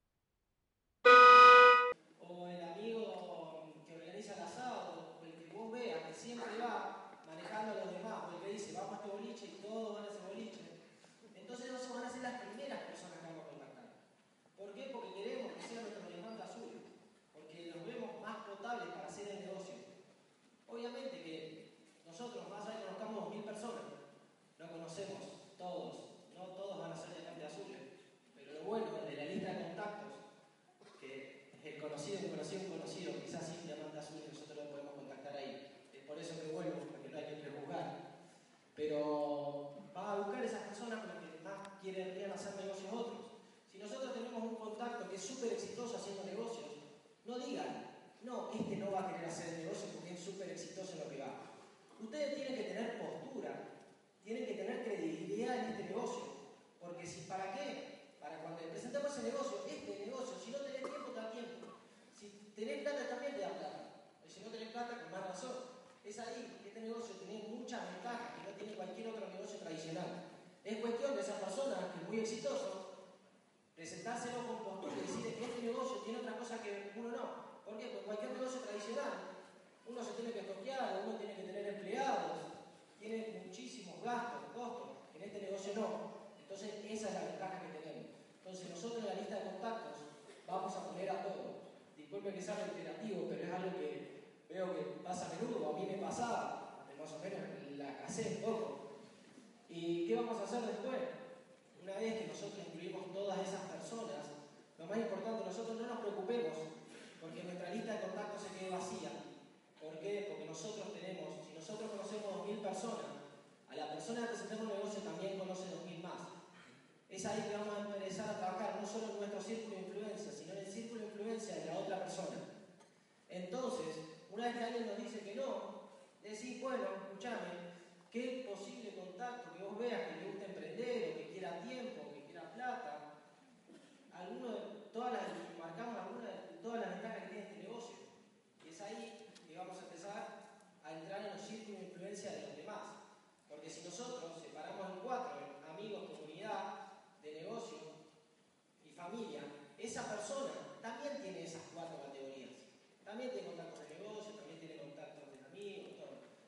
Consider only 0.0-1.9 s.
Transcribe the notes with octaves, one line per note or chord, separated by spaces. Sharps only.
B4 D#6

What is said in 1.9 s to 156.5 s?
o el amigo que organiza el asado, o el que vos veas que siempre va manejando a los demás, o el que dice, vamos a este boliche y todos van a ese boliche. Entonces esos van a ser las primeras personas que vamos a contactar. ¿Por qué? Porque queremos que sea nuestro diamante azul, porque los vemos más potables para hacer el negocio. Obviamente que nosotros, más allá de que conozcamos mil personas, no conocemos todos no todos van a ser diamantes azules, pero lo bueno de la lista de contactos, que es el conocido, un conocido, un conocido, quizás sin diamante azul, nosotros lo podemos contactar ahí. Es por eso que vuelvo, porque no hay que prejuzgar. Pero vas a buscar esas personas con las que más quieren hacer negocios otros. Si nosotros tenemos un contacto que es súper exitoso haciendo negocios, no digan, no, este no va a querer hacer negocio porque es súper exitoso en lo que va. Ustedes tienen que tener postura tienen que tener credibilidad en este negocio. Porque si, ¿para qué? Para cuando presentamos ese negocio, este negocio, si no tenés tiempo, te da tiempo. Si tenés plata, también te da plata. Y si no tenés plata, con más razón. Es ahí que este negocio tiene muchas ventajas que no tiene cualquier otro negocio tradicional. Es cuestión de esa persona que es muy exitoso, presentárselo con postura y decir que este negocio tiene otra cosa que uno no. ¿Por qué? Porque cualquier negocio tradicional, uno se tiene que toquear, uno tiene que tener gastos, costos, en este negocio no. Entonces esa es la ventaja que tenemos. Entonces nosotros en la lista de contactos vamos a poner a todo. Disculpe que sea reiterativo, pero es algo que veo que pasa a menudo, a mí me pasaba, más o menos la casé un poco. ¿Y qué vamos a hacer después? Una vez que nosotros incluimos todas esas personas, lo más importante, nosotros no nos preocupemos porque nuestra lista de contactos se quede vacía ¿Por qué? Porque nosotros tenemos, si nosotros conocemos 2.000 personas, a la persona que presentamos un negocio también conoce 2.000 más. Es ahí que vamos a empezar a trabajar no solo en nuestro círculo de influencia, sino en el círculo de influencia de la otra persona. Entonces, una vez que alguien nos dice que no, decís, bueno, escúchame, ¿qué posible contacto que vos veas que le guste emprender, o que quiera tiempo, o que quiera plata? Todas las, marcamos alguna de todas las ventajas que tiene este negocio. Y es ahí y vamos a empezar a entrar en los círculos de influencia de los demás. Porque si nosotros separamos en cuatro, amigos, comunidad, de negocio y familia, esa persona también tiene esas cuatro categorías. También tiene contactos de negocio, también tiene contactos de amigos, todo.